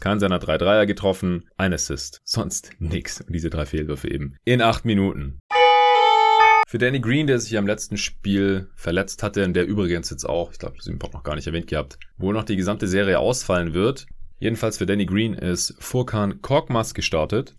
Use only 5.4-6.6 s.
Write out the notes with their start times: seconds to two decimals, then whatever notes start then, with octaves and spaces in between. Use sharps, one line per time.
5.51 B4 G#5 D#6 A6 C#7 F#7
5.95 A4
6.40 A5 D#6 A6 C#7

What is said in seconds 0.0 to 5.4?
Kein seiner drei Dreier getroffen, ein Assist, sonst nix. Und diese drei Fehlwürfe eben in acht Minuten.